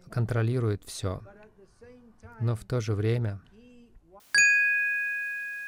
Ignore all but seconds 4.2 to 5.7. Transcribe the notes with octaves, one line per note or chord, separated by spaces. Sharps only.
G#6 D#7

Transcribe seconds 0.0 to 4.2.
контролирует все. Но в то же время